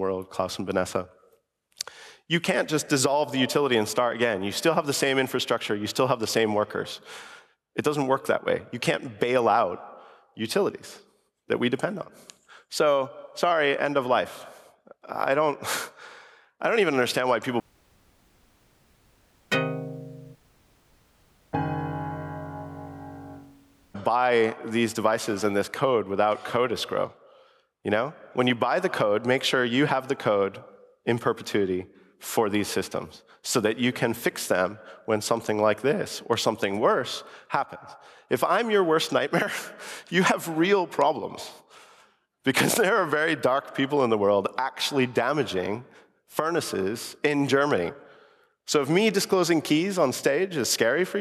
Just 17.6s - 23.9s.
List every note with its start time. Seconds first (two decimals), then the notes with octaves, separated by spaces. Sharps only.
19.52 C3 D#3 D#5 F#5
21.53 F#1 D#3 G#5